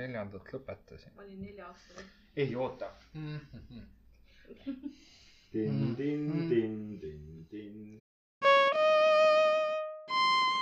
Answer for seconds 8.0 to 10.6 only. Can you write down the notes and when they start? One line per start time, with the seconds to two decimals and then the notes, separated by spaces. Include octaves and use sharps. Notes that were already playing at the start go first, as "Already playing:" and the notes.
8.43 C#5
8.76 D#5
10.11 C6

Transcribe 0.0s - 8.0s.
neljandat lõpetasin. ma olin nelja-aastane. ei oota. tin, tin, tin, tin, tin,